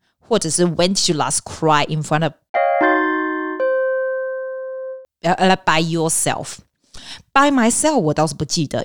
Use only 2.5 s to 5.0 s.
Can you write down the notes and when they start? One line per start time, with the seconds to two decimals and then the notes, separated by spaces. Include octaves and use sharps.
2.54 C#5 D#5 F5 G5
2.81 D#4 F#4 C6 G6 A6
3.60 C5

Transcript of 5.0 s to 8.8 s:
呃呃 by yourself？By myself，我倒是不记得。